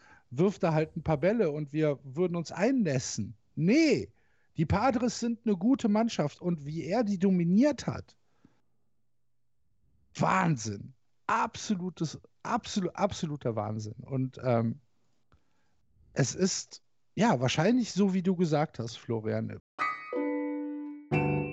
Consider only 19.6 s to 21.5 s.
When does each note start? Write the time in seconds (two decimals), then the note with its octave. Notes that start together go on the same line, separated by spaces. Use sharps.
19.79 D6 D#6 A#6 B6 C#7
20.13 D4 B4
21.11 D2 G2 F#5 C#7 D7 E7